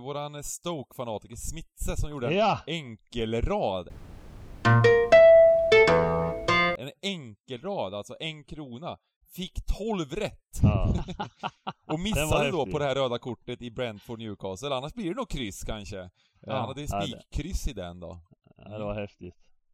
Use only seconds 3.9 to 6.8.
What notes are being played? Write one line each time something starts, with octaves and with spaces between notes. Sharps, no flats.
A#2
A#4
E5
A4
E2
F3